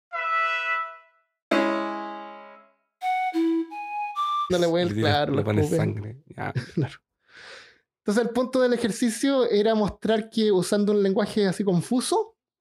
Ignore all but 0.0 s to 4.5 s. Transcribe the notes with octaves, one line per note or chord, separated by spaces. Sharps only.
B4 E5
G#3 C#4 E4
F#5
E4
G#5
D6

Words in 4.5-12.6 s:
dándole vuelta, le, claro, le le pones sangre. Ya. Entonces el punto del ejercicio era mostrar que usando un lenguaje así confuso